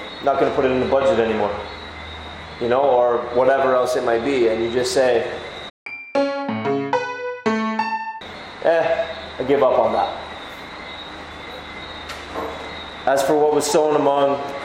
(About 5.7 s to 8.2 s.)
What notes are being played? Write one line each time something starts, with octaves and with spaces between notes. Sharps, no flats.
D7
C#4
A2
C#3
B4
A3
A5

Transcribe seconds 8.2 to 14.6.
eh, I give up on that. As for what was sown among